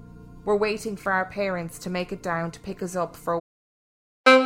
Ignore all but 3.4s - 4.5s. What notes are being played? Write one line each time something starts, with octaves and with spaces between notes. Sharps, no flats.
C4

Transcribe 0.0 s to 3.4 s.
were waiting for our parents to make it down to pick us up for a